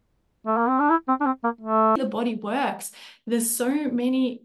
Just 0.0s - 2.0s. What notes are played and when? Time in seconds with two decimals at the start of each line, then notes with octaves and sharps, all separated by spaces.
0.46 A3
0.57 A#3
0.68 C4
0.80 D4
0.90 E4
1.08 C4
1.21 D4
1.26 C4
1.44 A#3
1.61 A3